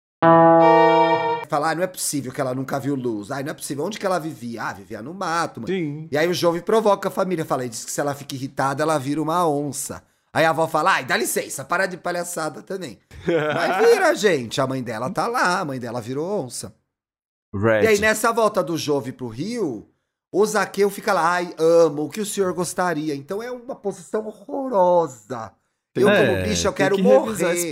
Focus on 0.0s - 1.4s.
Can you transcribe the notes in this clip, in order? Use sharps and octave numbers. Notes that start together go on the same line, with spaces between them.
E3
A#4